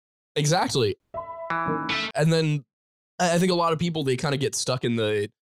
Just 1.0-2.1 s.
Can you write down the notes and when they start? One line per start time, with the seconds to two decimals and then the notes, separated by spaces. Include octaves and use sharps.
1.14 E5 B5
1.50 E3
1.66 D#3 A#3 C#4
1.90 A3 E5 F6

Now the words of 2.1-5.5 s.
And then I I think a lot of people they kind of get stuck in the